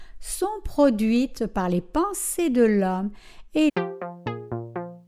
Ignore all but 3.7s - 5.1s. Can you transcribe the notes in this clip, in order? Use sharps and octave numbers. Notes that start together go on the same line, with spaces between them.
F3 G4
F3
A#2 G#4
A#2
F3